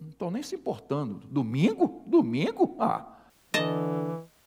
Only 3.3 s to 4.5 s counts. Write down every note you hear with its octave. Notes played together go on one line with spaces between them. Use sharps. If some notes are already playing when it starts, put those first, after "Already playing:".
D3 E3 D#5 A5